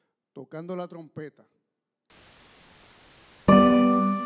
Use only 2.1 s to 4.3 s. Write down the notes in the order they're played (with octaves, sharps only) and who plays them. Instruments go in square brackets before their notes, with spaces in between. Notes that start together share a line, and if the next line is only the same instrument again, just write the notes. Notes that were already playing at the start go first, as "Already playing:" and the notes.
[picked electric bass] G3 B3 [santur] D5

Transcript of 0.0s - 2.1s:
tocando la trompeta.